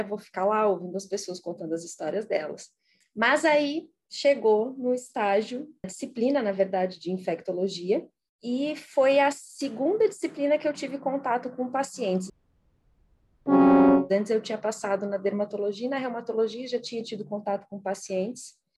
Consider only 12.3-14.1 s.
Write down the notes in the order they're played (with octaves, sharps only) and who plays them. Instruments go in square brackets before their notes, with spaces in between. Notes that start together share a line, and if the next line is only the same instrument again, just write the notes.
[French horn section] C#3 F#3 G3 C4 C#4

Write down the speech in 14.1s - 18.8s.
Antes eu tinha passado na dermatologia e na reumatologia, já tinha tido contato com pacientes.